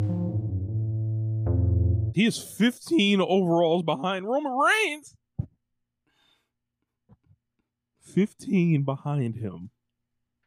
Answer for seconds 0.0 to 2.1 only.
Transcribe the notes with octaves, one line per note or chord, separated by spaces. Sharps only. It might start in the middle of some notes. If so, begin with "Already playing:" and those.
Already playing: G#2
F3
A2
F#2
A2
F2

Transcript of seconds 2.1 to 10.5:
He is 15 overalls behind Roman Reigns. 15 behind him.